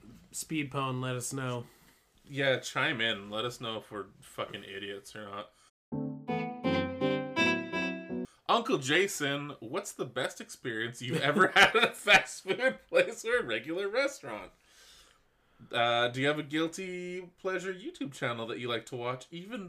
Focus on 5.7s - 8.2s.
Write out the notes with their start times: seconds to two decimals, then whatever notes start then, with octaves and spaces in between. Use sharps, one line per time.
5.92 D3 A3 C4
6.28 E3 A3 B3 E4
6.64 F#2 E3 A3 C4
7.00 D3 G3 C4 D4 G4
7.37 A2 F#3 B3 E4 F#4
7.73 F#3 C4 E4 F#4
8.09 F#3 B3